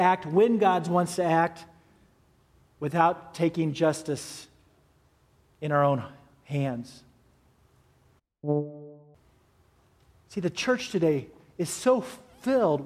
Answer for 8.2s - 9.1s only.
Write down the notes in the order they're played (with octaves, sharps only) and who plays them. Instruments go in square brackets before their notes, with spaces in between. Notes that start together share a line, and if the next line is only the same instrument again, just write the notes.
[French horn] D3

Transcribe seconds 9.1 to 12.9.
See, the church today is so filled